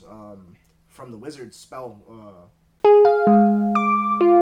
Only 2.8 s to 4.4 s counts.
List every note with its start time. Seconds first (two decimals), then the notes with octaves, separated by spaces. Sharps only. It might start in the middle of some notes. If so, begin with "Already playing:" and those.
2.85 G#4
3.05 F5
3.27 G#3
3.75 D6
4.21 F4